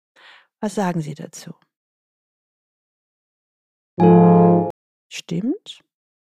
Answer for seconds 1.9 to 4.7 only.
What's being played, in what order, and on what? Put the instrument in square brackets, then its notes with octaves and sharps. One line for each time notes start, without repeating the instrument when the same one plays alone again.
[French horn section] G#2 F3 [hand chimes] A4 G#5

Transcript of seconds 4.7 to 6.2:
Stimmt